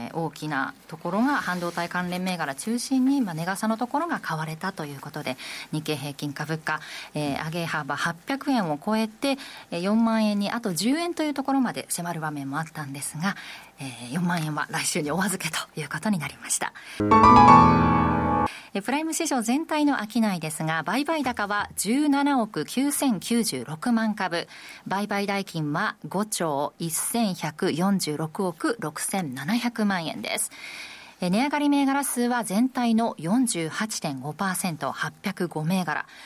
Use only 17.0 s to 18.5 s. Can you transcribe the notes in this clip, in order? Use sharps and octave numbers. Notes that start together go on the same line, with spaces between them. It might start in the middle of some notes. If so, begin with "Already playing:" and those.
Already playing: G#2
A3 A5 C#6
B5 D6
B2
G#5 B5
E2 A5 C#6